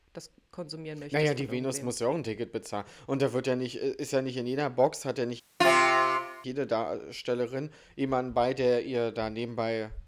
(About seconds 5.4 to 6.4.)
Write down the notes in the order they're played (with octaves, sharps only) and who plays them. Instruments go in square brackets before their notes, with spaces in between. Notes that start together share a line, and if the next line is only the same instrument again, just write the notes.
[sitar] C3 F4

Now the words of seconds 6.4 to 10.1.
jede Darstellerin jemanden bei, der ihr da nebenbei.